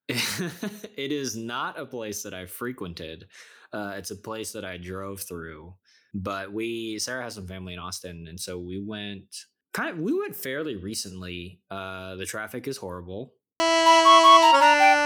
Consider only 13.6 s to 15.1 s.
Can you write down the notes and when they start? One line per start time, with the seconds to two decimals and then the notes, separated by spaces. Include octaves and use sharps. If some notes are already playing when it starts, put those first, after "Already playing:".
Already playing: E4
13.86 B5
14.05 C#6
14.23 C#6
14.42 A#5
14.53 C#4
14.60 D4 A#5
14.80 G5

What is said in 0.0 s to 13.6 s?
it is not a place that I frequented. Uh, it's a place that I drove through. But we, Sarah has some family in Austin, and so we went. Kind of, we went fairly recently. Uh, the traffic is horrible,